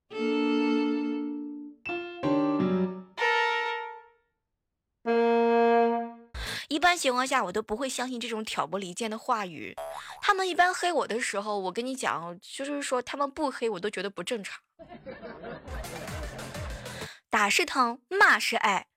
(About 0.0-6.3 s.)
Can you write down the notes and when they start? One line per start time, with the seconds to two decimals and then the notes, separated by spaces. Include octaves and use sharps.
0.12 A#3 D4 A4
1.86 F4 E7
2.23 D#3 D4 G4 C#5 C6
2.59 F#2 F#3 G3
3.17 A4 A#4
5.07 A#3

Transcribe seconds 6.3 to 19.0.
一般情况下，我都不会相信这种挑拨离间的话语。他们一般黑我的时候，我跟你讲，就是说他们不黑我都觉得不正常。打是疼，骂是爱。